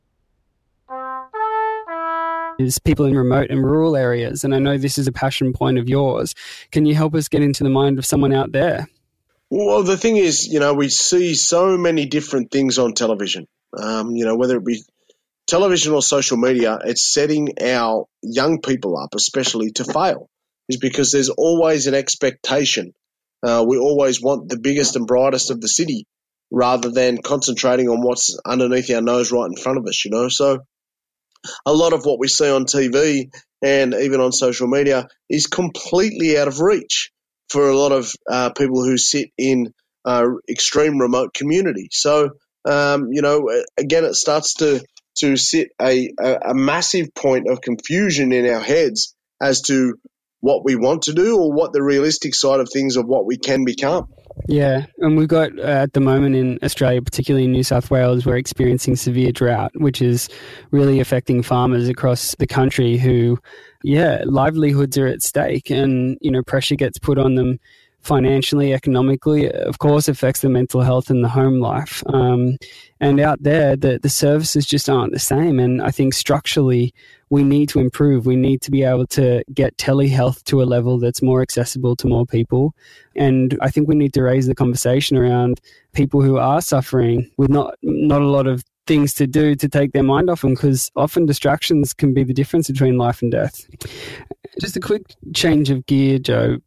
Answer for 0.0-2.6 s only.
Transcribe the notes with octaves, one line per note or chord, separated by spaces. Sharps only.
C4
A4
E4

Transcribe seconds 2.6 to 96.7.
is people in remote and rural areas. And I know this is a passion point of yours. Can you help us get into the mind of someone out there? Well, the thing is, you know, we see so many different things on television. Um, you know, whether it be television or social media, it's setting our young people up, especially to fail. is because there's always an expectation. Uh, we always want the biggest and brightest of the city rather than concentrating on what's underneath our nose right in front of us, you know. So a lot of what we see on TV and even on social media is completely out of reach for a lot of uh, people who sit in uh, extreme remote communities. So, um, you know, again, it starts to to sit a, a, a massive point of confusion in our heads as to what we want to do or what the realistic side of things of what we can become. Yeah, and we've got uh, at the moment in Australia, particularly in New South Wales, we're experiencing severe drought, which is really affecting farmers across the country who, yeah, livelihoods are at stake and, you know, pressure gets put on them financially, economically, of course, affects the mental health and the home life. Um, and out there, the, the services just aren't the same. And I think structurally, we need to improve. We need to be able to get telehealth to a level that's more accessible to more people. And I think we need to raise the conversation around people who are suffering with not not a lot of things to do to take their mind off them because often distractions can be the difference between life and death. Just a quick change of gear, Joe.